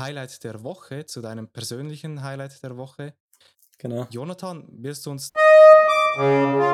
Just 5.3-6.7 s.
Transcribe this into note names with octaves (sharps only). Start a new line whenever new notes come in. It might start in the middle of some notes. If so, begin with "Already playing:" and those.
D#5
D6
C#3
F4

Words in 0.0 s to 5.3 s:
Highlight der Woche, zu deinem persönlichen Highlight der Woche. Genau. Jonathan, willst du uns